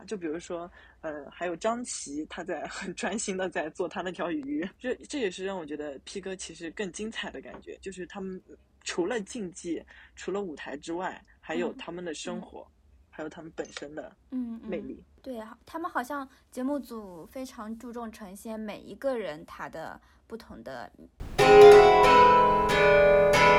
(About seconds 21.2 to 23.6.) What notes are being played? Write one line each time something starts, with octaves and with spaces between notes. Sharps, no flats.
E3 G#3 C4 D#4 F#4 G#4
F4
E4 F#4
E3 G#3 C4 D#4 A4 B4
E3 G#3 B3 D4
E3 G#3 B3 D4 A4 B4